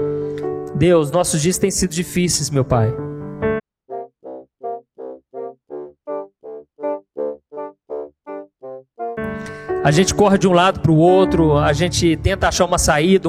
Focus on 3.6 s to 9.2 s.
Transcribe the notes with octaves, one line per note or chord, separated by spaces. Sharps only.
C3 A#3
C2
C3 A#3
C2
C3 A#3
D2
D3 G3 D4
D2
D3 G3 D4
D2
D3 G3 D4
D2
D3 G3 D4
C3
A#3 F4